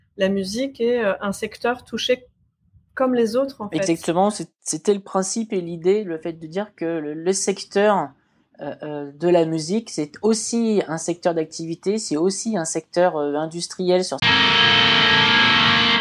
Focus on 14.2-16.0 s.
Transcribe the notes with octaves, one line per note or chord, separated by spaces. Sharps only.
A#3 A4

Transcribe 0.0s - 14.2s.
la musique est un secteur touché comme les autres en fait. Exactement, c'était le principe et l'idée, le fait de dire que le secteur de la musique, c'est aussi un secteur d'activité, c'est aussi un secteur euh, industriel sur